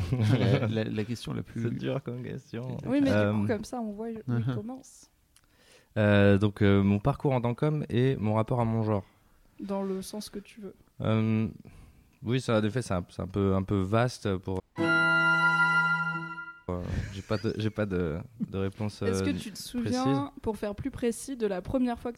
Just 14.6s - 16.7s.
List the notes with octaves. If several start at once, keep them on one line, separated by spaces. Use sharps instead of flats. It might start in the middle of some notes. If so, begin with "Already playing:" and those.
E3 E4 B5 F6